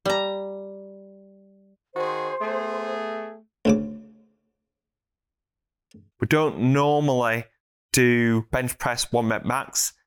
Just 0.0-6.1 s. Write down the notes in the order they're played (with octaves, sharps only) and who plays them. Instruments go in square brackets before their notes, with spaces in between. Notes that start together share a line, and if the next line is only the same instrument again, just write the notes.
[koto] G3 A#5
[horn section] D#3 F#4 G#4 [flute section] C5
[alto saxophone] A3 [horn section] B3 G#4
[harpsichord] D2 C#3 D6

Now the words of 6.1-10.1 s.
We don't normally do bench press one rep max.